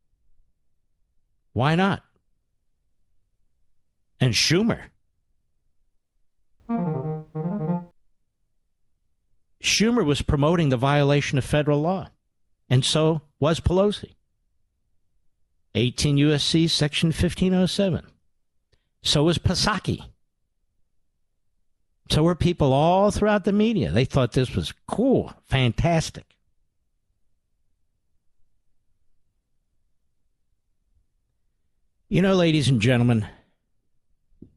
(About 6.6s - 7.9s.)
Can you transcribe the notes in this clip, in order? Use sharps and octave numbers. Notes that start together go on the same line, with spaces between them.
A#3
F3
D#3
C3
D#3
D#3
F3
G#3
D#3
F3